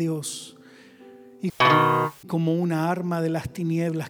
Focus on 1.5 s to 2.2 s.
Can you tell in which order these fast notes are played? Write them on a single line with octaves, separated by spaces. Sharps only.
B2 E3 D#3